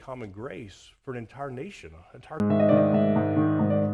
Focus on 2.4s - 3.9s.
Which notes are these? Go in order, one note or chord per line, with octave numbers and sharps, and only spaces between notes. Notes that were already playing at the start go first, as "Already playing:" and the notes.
Already playing: G#2 G#3
D#3 E5
D#5
D#3 D5
D#5
G#2 E5
G#2
D#3
G#2
D5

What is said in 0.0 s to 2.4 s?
common grace for an entire nation, an entire